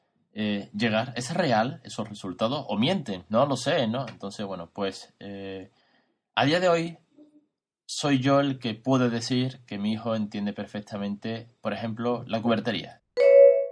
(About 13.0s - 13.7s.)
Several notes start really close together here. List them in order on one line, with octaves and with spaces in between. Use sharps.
B4 C#5 E5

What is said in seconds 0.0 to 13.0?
Eh, llegar. ¿Es real esos resultados? ¿O mienten? No lo sé, ¿no? Entonces, bueno, pues eh, a día de hoy soy yo el que puede decir que mi hijo entiende perfectamente, por ejemplo, la cubertería.